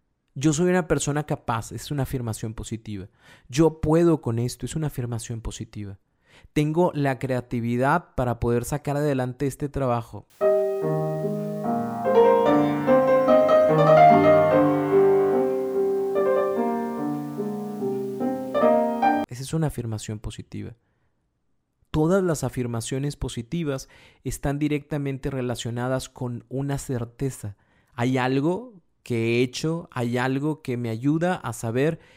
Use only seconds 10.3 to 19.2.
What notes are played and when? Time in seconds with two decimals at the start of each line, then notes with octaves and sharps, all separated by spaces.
10.40 G3 D#5
10.82 D#3
11.23 G#3
11.64 A#2
12.05 G#3 C5
12.15 A#4
12.24 C5
12.46 D3 D5
12.87 C4 C5
13.07 C5
13.28 C4 D#5
13.49 D#5
13.69 D#3
13.78 D5
13.87 D#5
13.97 F5
14.10 G2
14.24 D#5
14.51 D3 C5
14.91 G3
15.33 C4
15.74 G3
16.15 G3 D5
16.26 C5
16.36 D5
16.56 A#3
16.97 D3
17.38 G#3
17.80 C3
18.20 C4
18.54 D5
18.61 A#3 D#5
19.02 D4 G5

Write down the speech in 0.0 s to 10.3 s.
Yo soy una persona capaz, es una afirmación positiva. Yo puedo con esto, es una afirmación positiva. Tengo la creatividad para poder sacar adelante este trabajo.